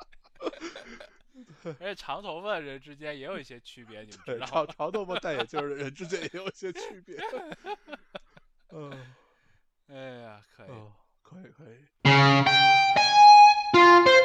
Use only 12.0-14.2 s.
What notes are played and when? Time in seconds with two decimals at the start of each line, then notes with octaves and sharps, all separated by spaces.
12.06 C#3
12.47 G5
12.97 G#5
13.74 F4
14.06 C5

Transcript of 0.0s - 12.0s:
对而且长头发的人之间也有一些区别，你们，知道长吗？长头发戴眼镜的人之间也有一些区别。嗯，哎呀，可以，哦，可以可以，